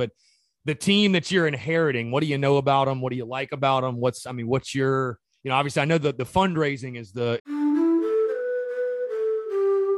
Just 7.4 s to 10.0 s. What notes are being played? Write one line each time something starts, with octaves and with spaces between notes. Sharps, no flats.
D4
E4
A4
C5
B4
B4
A4
G4